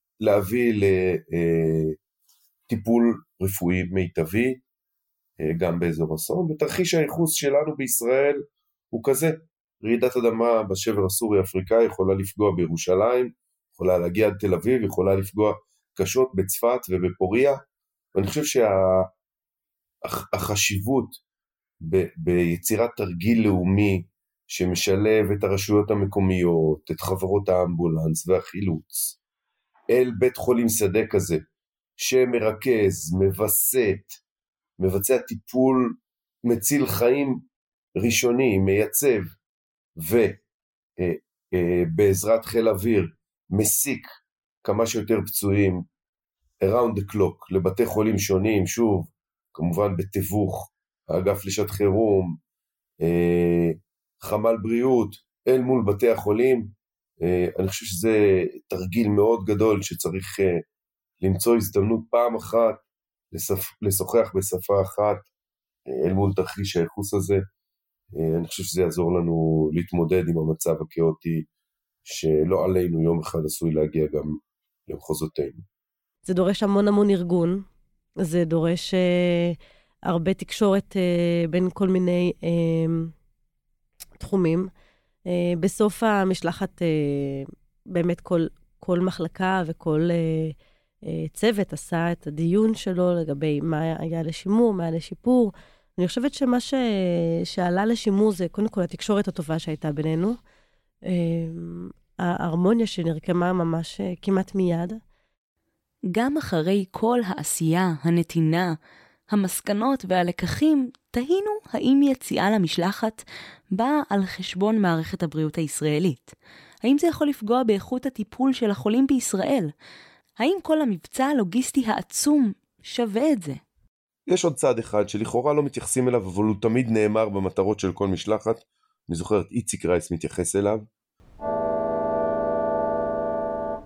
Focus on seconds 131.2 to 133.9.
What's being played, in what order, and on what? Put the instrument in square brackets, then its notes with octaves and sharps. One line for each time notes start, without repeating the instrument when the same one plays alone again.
[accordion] E2 G2 A3 D4